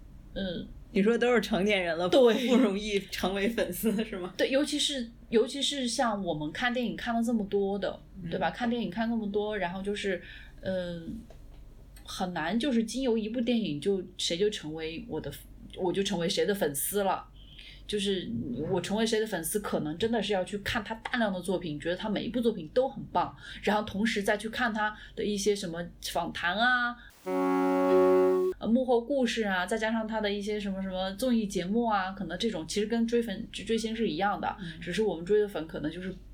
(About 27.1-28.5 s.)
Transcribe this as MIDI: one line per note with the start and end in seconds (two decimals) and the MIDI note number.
27.27 28.49 54
27.27 28.47 61
27.89 28.49 66